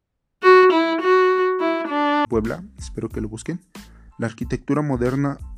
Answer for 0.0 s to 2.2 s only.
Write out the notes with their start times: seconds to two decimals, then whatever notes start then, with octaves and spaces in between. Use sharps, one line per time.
0.43 F#4
0.72 E4
1.00 F#4
1.60 E4
1.88 D4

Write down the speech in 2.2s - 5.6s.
Puebla, espero que lo busquen. La arquitectura moderna